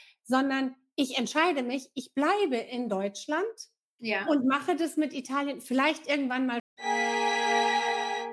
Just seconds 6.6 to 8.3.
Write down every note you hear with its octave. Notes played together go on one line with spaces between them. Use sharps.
A#3 G#4 G5 G#5 B6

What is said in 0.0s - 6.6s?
sondern ich entscheide mich, ich bleibe in Deutschland ja. Und mache das mit Italien vielleicht irgendwann mal